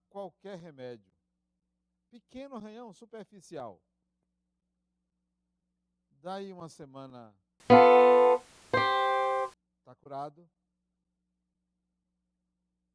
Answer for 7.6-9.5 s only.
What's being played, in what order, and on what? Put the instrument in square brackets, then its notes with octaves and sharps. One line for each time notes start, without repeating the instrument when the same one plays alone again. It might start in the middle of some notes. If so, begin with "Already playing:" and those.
[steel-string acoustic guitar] B3 F4 A4
G4 C5